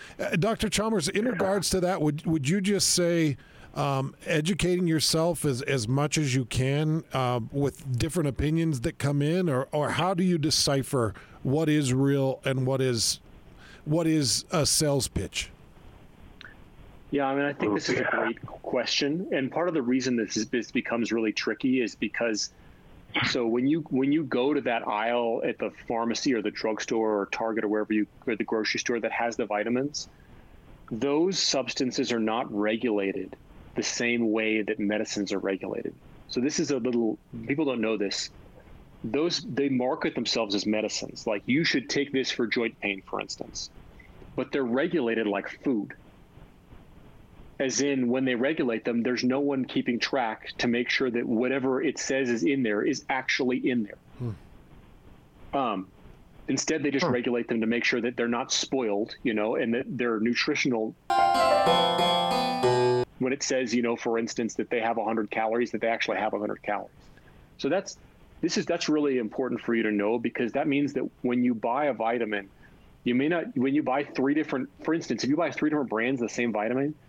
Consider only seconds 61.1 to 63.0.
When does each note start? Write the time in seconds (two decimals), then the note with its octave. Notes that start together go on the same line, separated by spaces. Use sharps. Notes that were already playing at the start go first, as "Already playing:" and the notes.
Already playing: F4 G5
61.18 F5
61.35 C4 E5
61.51 D5
61.66 F3 B4
61.99 F3
62.31 B3
62.63 B2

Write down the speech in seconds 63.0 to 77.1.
when it says you know for instance that they have 100 calories that they actually have 100 calories. So that's this is that's really important for you to know because that means that when you buy a vitamin you may not when you buy three different for instance if you buy three different brands of the same vitamin